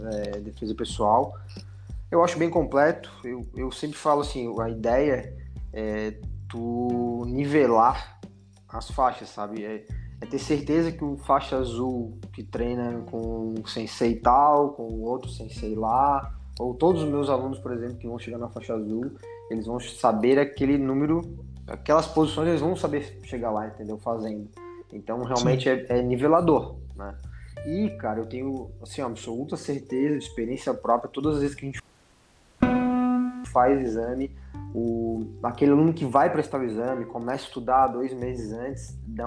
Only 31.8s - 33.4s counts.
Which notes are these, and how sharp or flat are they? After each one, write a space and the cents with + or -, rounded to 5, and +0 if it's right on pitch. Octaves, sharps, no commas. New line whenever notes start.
B3 +15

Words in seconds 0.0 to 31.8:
é, defesa pessoal. Eu acho bem completo. Eu, eu sempre falo assim, a ideia é tu nivelar as faixas, sabe? É, é ter certeza que o faixa azul que treina com o sensei tal, com o outro sensei lá, ou todos os meus alunos, por exemplo, que vão chegar na faixa azul, eles vão saber aquele número, aquelas posições, eles vão saber chegar lá, entendeu? Fazendo. Então, realmente é, é, nivelador, né? E, cara, eu tenho, assim, absoluta certeza, experiência própria, todas as vezes que a gente